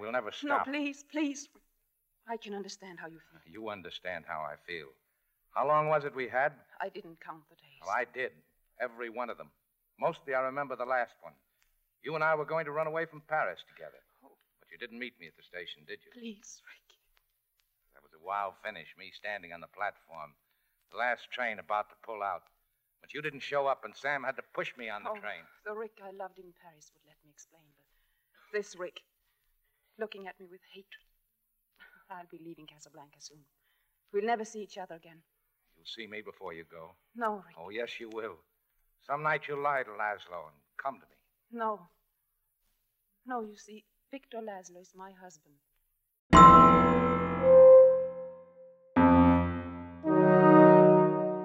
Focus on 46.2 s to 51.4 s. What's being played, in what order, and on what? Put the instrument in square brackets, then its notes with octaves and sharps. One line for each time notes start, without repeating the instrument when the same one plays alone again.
[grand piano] F1 [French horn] B3 [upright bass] E4 [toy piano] E5 C6 E6
[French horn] C5
[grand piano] F2
[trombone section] D#3 F#3 D#4